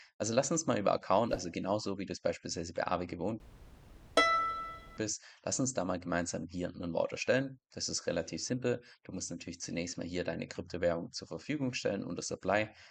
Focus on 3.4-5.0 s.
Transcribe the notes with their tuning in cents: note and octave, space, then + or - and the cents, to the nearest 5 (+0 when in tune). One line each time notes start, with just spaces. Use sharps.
E5 +10